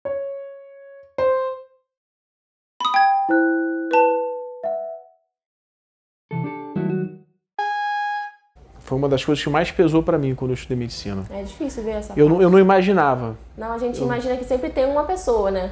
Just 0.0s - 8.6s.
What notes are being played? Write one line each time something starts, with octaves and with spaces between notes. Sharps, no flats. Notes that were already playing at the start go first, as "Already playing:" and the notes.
C#5
C5
B5 D#6
G5 G#6
E4 C5 F#6
B4 A5
E5 F#5
C3 E3 A4
D4 G4 A4
D#3 F#3 G3 A3 E4 F#4
F#4
G#5